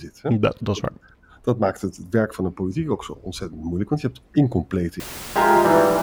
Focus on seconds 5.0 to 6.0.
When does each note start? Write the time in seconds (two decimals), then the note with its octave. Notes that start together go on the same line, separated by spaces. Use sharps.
5.36 G#3 F4 G4 E5 A#5
5.64 E3 G3 D#4